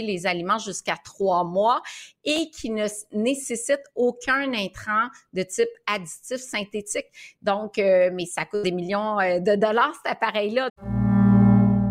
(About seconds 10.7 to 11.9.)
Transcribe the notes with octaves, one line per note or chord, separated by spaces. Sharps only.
A#1 G3